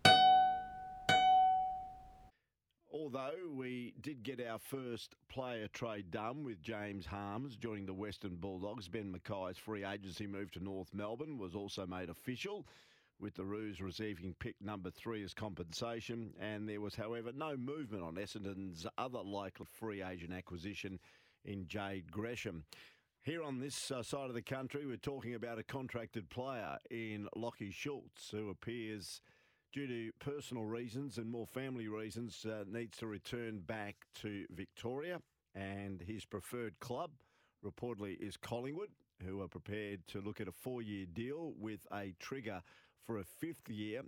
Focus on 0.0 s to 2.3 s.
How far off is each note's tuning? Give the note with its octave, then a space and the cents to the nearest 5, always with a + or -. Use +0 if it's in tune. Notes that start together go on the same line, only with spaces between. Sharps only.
F#5 +25
F#5 +25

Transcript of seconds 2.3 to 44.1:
Although we did get our first player trade done with James Harmes joining the Western Bulldogs, Ben McKay's free agency move to North Melbourne was also made official, with the Roos receiving pick number three as compensation. And there was, however, no movement on Essendon's other likely free agent acquisition in Jade Gresham. Here on this uh, side of the country, we're talking about a contracted player in Lachie Schultz who appears due to personal reasons and more family reasons, uh, needs to return back to Victoria. And his preferred club, reportedly, is Collingwood, who are prepared to look at a four year deal with a trigger for a fifth year.